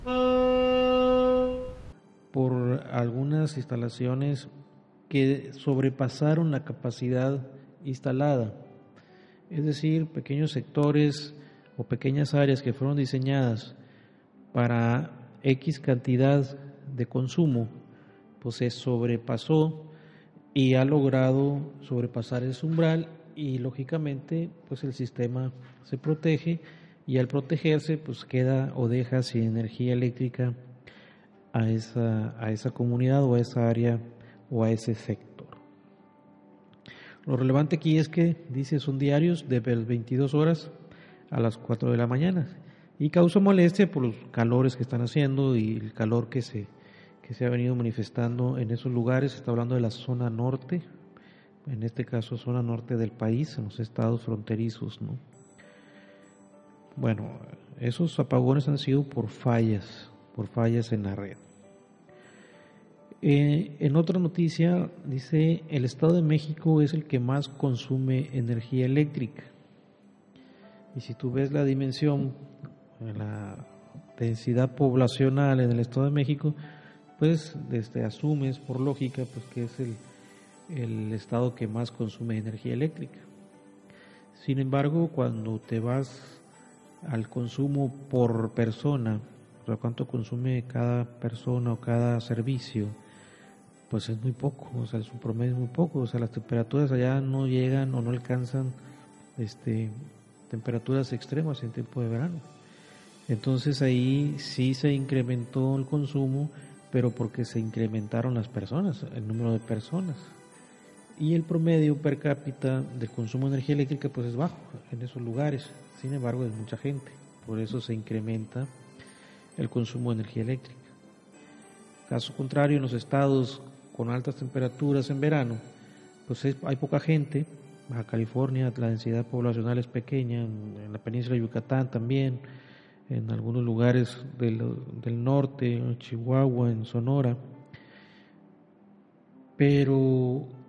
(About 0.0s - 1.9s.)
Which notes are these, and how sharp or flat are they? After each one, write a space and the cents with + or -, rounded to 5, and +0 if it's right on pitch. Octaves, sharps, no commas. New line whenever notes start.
B3 +45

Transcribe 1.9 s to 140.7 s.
por algunas instalaciones que sobrepasaron la capacidad instalada. Es decir, pequeños sectores o pequeñas áreas que fueron diseñadas para X cantidad de consumo, pues se sobrepasó y ha logrado sobrepasar ese umbral y lógicamente pues el sistema se protege y al protegerse pues queda o deja sin energía eléctrica a esa, a esa comunidad o a esa área o a ese sector. Lo relevante aquí es que dice son diarios de 22 horas a las 4 de la mañana y causa molestia por los calores que están haciendo y el calor que se, que se ha venido manifestando en esos lugares. Está hablando de la zona norte, en este caso zona norte del país, en los estados fronterizos. ¿no? Bueno, esos apagones han sido por fallas, por fallas en la red. Eh, en otra noticia dice, el Estado de México es el que más consume energía eléctrica. Y si tú ves la dimensión, la densidad poblacional en el Estado de México, pues desde asumes por lógica pues que es el, el estado que más consume energía eléctrica. Sin embargo, cuando te vas al consumo por persona, o sea, cuánto consume cada persona o cada servicio, pues es muy poco, o sea, su promedio es muy poco, o sea, las temperaturas allá no llegan o no alcanzan este temperaturas extremas en tiempo de verano. Entonces ahí sí se incrementó el consumo pero porque se incrementaron las personas, el número de personas. Y el promedio per cápita del consumo de energía eléctrica pues es bajo en esos lugares, sin embargo es mucha gente, por eso se incrementa el consumo de energía eléctrica. Caso contrario, en los estados con altas temperaturas en verano, pues hay poca gente, Baja California la densidad poblacional es pequeña, en la península de Yucatán también, en algunos lugares del, norte, en Chihuahua, en Sonora, pero